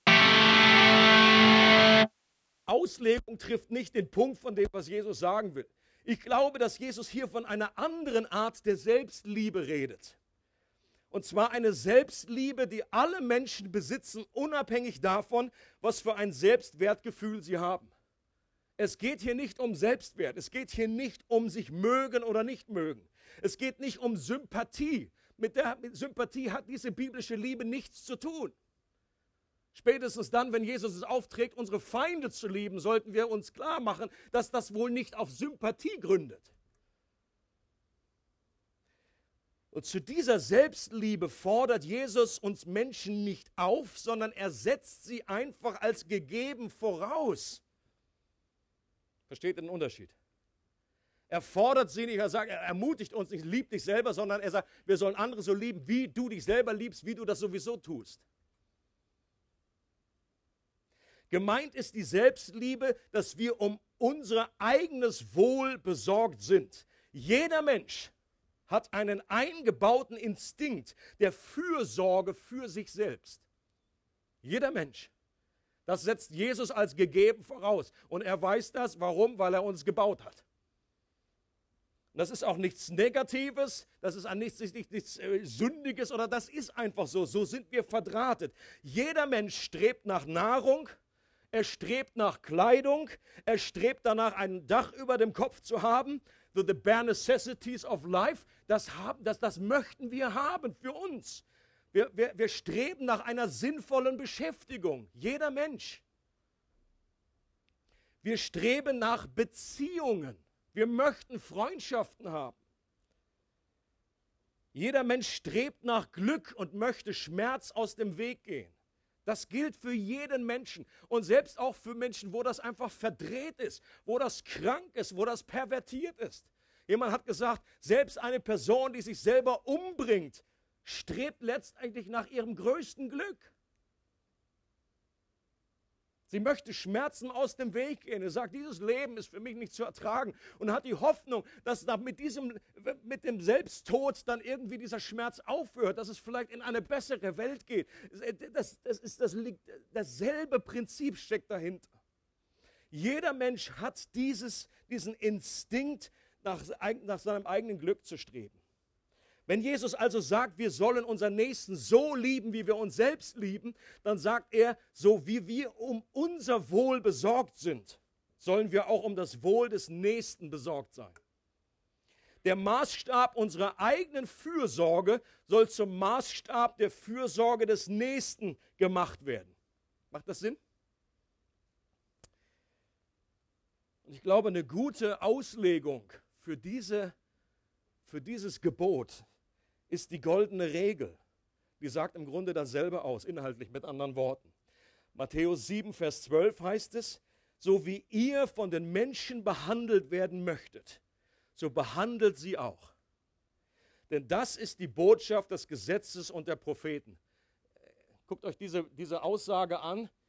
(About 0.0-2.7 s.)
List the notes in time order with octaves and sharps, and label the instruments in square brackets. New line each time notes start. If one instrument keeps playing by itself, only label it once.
[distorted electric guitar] A3 G4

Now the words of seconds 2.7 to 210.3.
Auslegung trifft nicht den Punkt von dem, was Jesus sagen will. Ich glaube, dass Jesus hier von einer anderen Art der Selbstliebe redet. Und zwar eine Selbstliebe, die alle Menschen besitzen, unabhängig davon, was für ein Selbstwertgefühl sie haben. Es geht hier nicht um Selbstwert. Es geht hier nicht um sich mögen oder nicht mögen. Es geht nicht um Sympathie. Mit der mit Sympathie hat diese biblische Liebe nichts zu tun. Spätestens dann, wenn Jesus es aufträgt, unsere Feinde zu lieben, sollten wir uns klar machen, dass das wohl nicht auf Sympathie gründet. Und zu dieser Selbstliebe fordert Jesus uns Menschen nicht auf, sondern er setzt sie einfach als gegeben voraus. Versteht den Unterschied? Er fordert sie nicht, er sagt, er ermutigt uns nicht, lieb dich selber, sondern er sagt, wir sollen andere so lieben, wie du dich selber liebst, wie du das sowieso tust. Gemeint ist die Selbstliebe, dass wir um unser eigenes Wohl besorgt sind. Jeder Mensch hat einen eingebauten Instinkt der Fürsorge für sich selbst. Jeder Mensch. Das setzt Jesus als gegeben voraus. Und er weiß das. Warum? Weil er uns gebaut hat. Das ist auch nichts Negatives, das ist nichts, nichts, nichts äh, Sündiges oder das ist einfach so. So sind wir verdrahtet. Jeder Mensch strebt nach Nahrung, er strebt nach Kleidung, er strebt danach, ein Dach über dem Kopf zu haben. The, the bare necessities of life, das, haben, das, das möchten wir haben für uns. Wir, wir, wir streben nach einer sinnvollen Beschäftigung, jeder Mensch. Wir streben nach Beziehungen. Wir möchten Freundschaften haben. Jeder Mensch strebt nach Glück und möchte Schmerz aus dem Weg gehen. Das gilt für jeden Menschen und selbst auch für Menschen, wo das einfach verdreht ist, wo das krank ist, wo das pervertiert ist. Jemand hat gesagt, selbst eine Person, die sich selber umbringt, strebt letztendlich nach ihrem größten Glück. Sie möchte Schmerzen aus dem Weg gehen. Er sagt, dieses Leben ist für mich nicht zu ertragen und hat die Hoffnung, dass mit, diesem, mit dem Selbsttod dann irgendwie dieser Schmerz aufhört, dass es vielleicht in eine bessere Welt geht. Das, das ist das, dasselbe Prinzip steckt dahinter. Jeder Mensch hat dieses, diesen Instinkt, nach, nach seinem eigenen Glück zu streben. Wenn Jesus also sagt, wir sollen unseren Nächsten so lieben, wie wir uns selbst lieben, dann sagt er, so wie wir um unser Wohl besorgt sind, sollen wir auch um das Wohl des Nächsten besorgt sein. Der Maßstab unserer eigenen Fürsorge soll zum Maßstab der Fürsorge des Nächsten gemacht werden. Macht das Sinn? Und ich glaube, eine gute Auslegung für, diese, für dieses Gebot ist die goldene Regel. Die sagt im Grunde dasselbe aus, inhaltlich mit anderen Worten. Matthäus 7, Vers 12 heißt es, so wie ihr von den Menschen behandelt werden möchtet, so behandelt sie auch. Denn das ist die Botschaft des Gesetzes und der Propheten. Guckt euch diese, diese Aussage an.